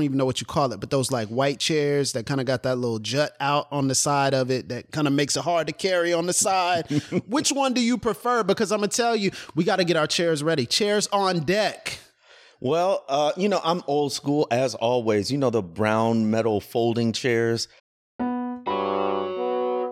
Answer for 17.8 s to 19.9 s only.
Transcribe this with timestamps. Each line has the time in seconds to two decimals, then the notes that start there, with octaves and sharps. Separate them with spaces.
18.19 B3
18.67 G2 F#4 C#5 B5
19.38 B3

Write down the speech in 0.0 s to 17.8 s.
even know what you call it, but those like white chairs that kind of got that little jut out on the side of it that kind of makes it hard to carry on the side? Which one do you prefer? Because I'm going to tell you, we got to get our chairs ready. Chairs on deck. Well, uh, you know, I'm old school as always. You know, the brown metal folding chairs.